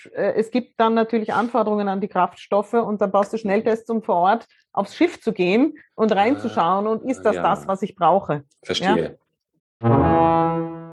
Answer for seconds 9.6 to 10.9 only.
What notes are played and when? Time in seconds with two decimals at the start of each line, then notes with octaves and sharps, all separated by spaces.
9.83 A#2
9.90 C#3
9.96 E2
10.02 E3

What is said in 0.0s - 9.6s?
äh, es gibt dann natürlich Anforderungen an die Kraftstoffe und dann brauchst du Schnelltests, um vor Ort aufs Schiff zu gehen und reinzuschauen und ist das ja. das, was ich brauche? Verstehe.